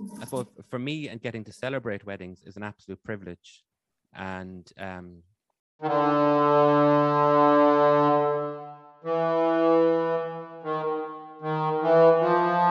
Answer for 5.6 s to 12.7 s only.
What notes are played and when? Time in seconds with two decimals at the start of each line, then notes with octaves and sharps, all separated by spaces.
5.82 D#3
5.86 D3
9.04 E3
10.63 D#3
11.41 D#3
11.82 E3
12.21 F3